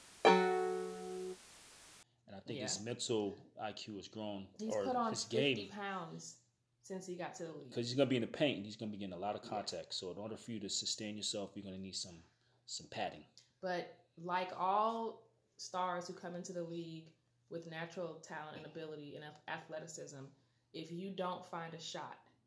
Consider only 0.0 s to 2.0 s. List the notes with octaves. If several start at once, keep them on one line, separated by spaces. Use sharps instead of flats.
F#3 E4 F#4 A4 G5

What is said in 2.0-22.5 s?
and I think yeah. his mental IQ has grown. He's put on his fifty game. pounds since he got to the league. Because he's gonna be in the paint and he's gonna be getting a lot of contact. Yeah. So in order for you to sustain yourself, you're gonna need some some padding. But like all stars who come into the league with natural talent and ability and athleticism, if you don't find a shot,